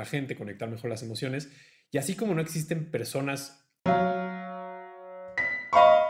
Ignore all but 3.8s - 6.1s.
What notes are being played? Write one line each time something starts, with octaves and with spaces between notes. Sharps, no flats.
F#3 F5
B6
D#5 F5 B5 C#6